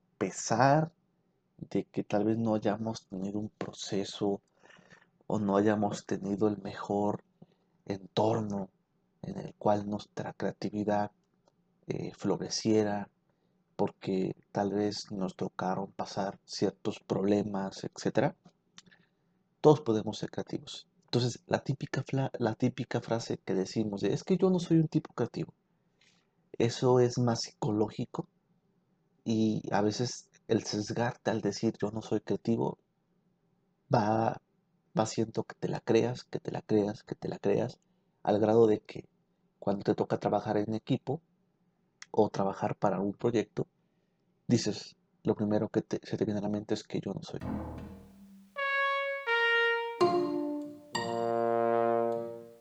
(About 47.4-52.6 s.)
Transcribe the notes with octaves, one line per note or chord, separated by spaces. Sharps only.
D#1
G3
C#5
A#4
D4 F4
A#2 A#5